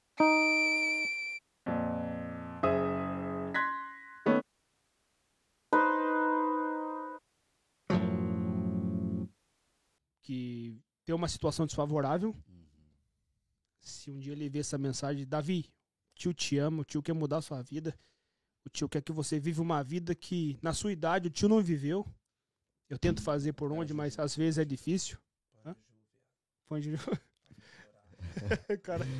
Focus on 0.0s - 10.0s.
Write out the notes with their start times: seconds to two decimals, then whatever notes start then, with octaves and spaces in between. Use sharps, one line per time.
0.20 D#4 D7
1.66 F2 A#2
2.63 F#1 G#4 C5 E5 D#6
3.54 C6 F#6 G#6 A#6 B6
4.26 D#3 A3 B3 C#4
5.73 D#4 B4 C5
7.90 F#2 A2 F3 F#3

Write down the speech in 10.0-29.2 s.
que tem uma situação desfavorável. Se um dia ele ver essa mensagem, Davi, tio te ama, o tio quer mudar a sua vida. O tio quer que você viva uma vida que, na sua idade, o tio não viveu. Eu tento fazer por onde, mas às vezes é difícil. Põe de Cara,